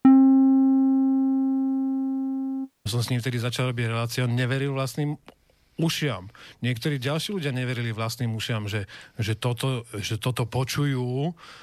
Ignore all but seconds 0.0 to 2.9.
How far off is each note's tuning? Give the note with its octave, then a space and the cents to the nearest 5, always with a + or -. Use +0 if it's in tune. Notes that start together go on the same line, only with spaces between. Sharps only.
C4 +35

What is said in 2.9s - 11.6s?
som s ním vtedy začal robiť reláciu, on neveril vlastným ušiam. Niektorí ďalší ľudia neverili vlastným ušiam, že, že, toto, že toto počujú